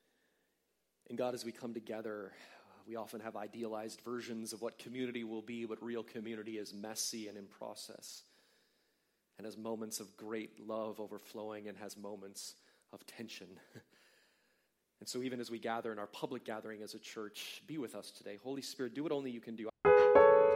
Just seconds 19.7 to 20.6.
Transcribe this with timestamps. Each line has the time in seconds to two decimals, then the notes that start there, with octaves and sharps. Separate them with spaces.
19.85 G#4 B4
20.15 A4 C#5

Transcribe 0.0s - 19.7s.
And God, as we come together, we often have idealized versions of what community will be, but real community is messy and in process and has moments of great love overflowing and has moments of tension. and so, even as we gather in our public gathering as a church, be with us today. Holy Spirit, do what only you can do.